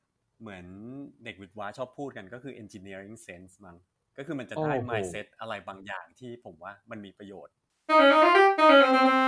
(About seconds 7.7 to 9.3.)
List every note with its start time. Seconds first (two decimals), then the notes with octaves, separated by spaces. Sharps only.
7.89 D#4
7.99 C#4
8.10 D#4
8.22 F4
8.35 G4
8.58 D#4
8.69 C#4
8.81 C4
8.93 C4
9.05 C4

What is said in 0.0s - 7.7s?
เหมือน เด็กวิทย์วะชอบพูดกันก็คือ engineering sense มั้ง ก็คือมันจะได้โอ้โห mindset อะไรบางอย่างที่ผมว่ามันมีประโยชน์